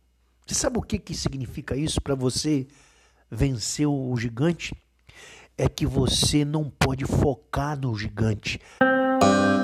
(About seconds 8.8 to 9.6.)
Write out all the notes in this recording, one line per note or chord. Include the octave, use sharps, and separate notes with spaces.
C4
G2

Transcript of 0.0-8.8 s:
Você sabe o que, que significa isso para você vencer o gigante? É que você não pode focar no gigante,